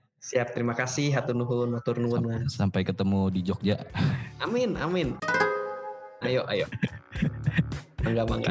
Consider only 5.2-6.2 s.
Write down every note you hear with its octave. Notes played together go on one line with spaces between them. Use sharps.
D#5
B4
C5
G#4